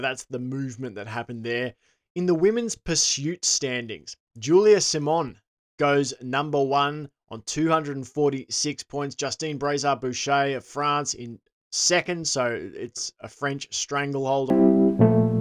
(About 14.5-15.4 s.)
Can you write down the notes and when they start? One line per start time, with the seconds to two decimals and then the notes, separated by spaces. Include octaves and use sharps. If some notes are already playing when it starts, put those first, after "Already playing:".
Already playing: G3 C4 E4 G4
14.99 A#2 F3 A3